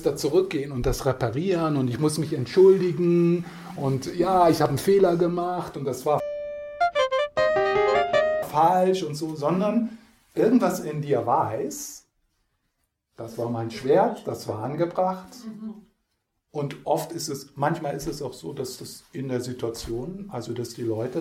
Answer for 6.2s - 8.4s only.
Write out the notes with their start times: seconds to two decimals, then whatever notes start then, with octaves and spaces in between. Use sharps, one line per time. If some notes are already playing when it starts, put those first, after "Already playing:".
Already playing: D5
6.81 F5
6.95 D5
6.99 C5
7.12 C5
7.18 D5
7.37 C5 D#5
7.56 G4
7.65 D#5
7.75 G#4
7.87 C5
7.95 D5 F5
8.13 D5 D#5